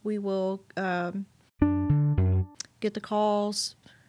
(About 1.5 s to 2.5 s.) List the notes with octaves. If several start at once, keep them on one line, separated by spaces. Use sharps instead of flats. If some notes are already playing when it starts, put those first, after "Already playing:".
F#2 D4
D3
F#2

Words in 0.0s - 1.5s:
We will um,